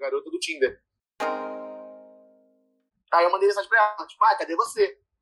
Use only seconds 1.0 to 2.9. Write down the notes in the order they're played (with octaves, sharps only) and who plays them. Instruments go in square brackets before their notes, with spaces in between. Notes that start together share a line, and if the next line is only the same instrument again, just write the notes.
[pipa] G#3 C4 D#4 A#4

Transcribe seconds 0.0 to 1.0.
a garota do Tinder.